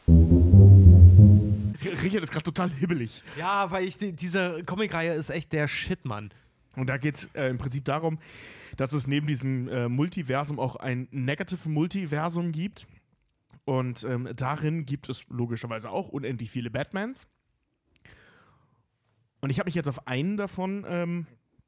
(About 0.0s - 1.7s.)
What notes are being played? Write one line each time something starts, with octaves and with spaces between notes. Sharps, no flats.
E2
F2
G2
F2
G#2